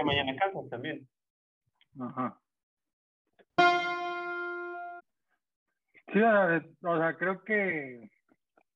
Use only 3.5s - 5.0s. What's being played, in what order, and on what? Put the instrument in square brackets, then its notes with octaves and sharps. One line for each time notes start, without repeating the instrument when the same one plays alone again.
[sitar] F4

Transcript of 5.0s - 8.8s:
Sí, o sea, creo que,